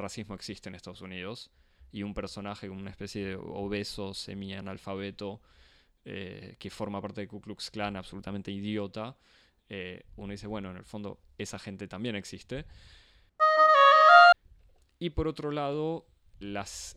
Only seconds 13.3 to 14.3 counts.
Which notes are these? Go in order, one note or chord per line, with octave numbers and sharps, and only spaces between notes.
D#5
D#5
D#5
C#5
D#5
F5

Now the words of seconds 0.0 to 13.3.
racismo existe en Estados Unidos. Y un personaje como una especie de obeso, semi-analfabeto, eh, que forma parte de Ku Klux Klan, absolutamente idiota, eh, uno dice, bueno, en el fondo esa gente también existe.